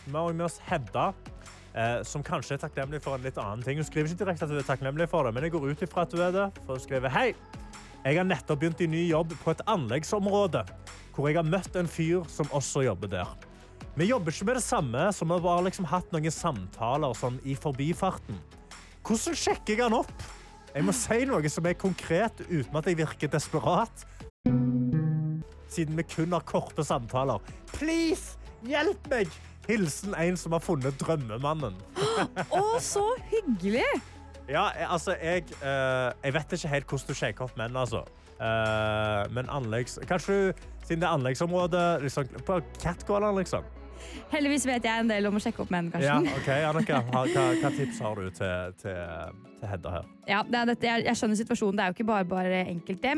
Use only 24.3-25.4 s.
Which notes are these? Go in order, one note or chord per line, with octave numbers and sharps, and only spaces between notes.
C3 B3
D#3